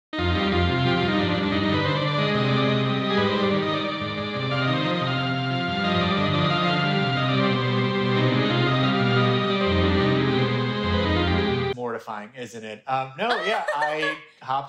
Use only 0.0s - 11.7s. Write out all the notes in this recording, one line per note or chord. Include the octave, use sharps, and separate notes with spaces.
D#4
F2 F4
D#4
G3
F4
F2 F4
C3
F3 G4
G2 F4
D#4
F3 D4
G2
D4
G2 D#4
D#4
D3
B4
D3 C5
D5
D3
D5
G#3 D#5
C3 D#5
G#3 D5
D#5
C3
G3
G3
G#4
G#2 B4
C5
G3
D5
D#3
D#5
D#3
D5
D#3
G#2
G#3
C3
C3 F5
D#5
D#3
C5
F3 D#5
D#5
C3
F5
C3
C3
F3
G2
F3 D#5
G2 D5
D3 D#5
F3 D5
D#5
F3 F5
D#5
D3 F5
G3
C3
C3 D#5
D5
G3
C5
B2
G3
G3
B2
C3 D#4
D4
G#3
D#4
C3 F4
C3 D#5
G3 F5
F5
B2
F5
G3 D#5
G3
G3 D5
C5
F2
D#4
G3 D4
C3 D#4
G#3
G4
B2
C5
G#3
G#3
F2 C5
B4
F2
D#4
F2 F4
G4
G#3
G4
B2